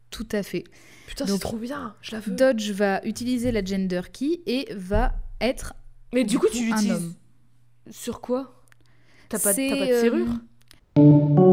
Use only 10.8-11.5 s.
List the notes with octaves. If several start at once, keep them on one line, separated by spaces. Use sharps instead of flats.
D3
F#3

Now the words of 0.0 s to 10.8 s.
Tout à fait. Putain, c'est trop bien. Je la veux. Dodge va utiliser la Gender Key et va être Mais du coup, tu un l'utilises. homme. Sur quoi? T'as pas, C'est, t'as pas de euh, serrure